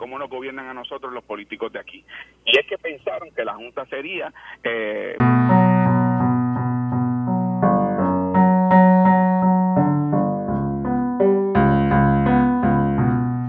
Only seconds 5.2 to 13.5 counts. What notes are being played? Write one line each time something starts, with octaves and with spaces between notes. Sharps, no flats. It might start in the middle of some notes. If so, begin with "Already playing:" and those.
Already playing: B2 A3
F#3
B2
B2
B2
B2
F#3
G1
F#2
F#3
F#3
F#3
F#3
D3
G1
C#2
B3
G3
C#2
C#2
B3
C#2
B2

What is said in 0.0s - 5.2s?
cómo nos gobiernan a nosotros los políticos de aquí. Y es que pensaron que la Junta sería, eh,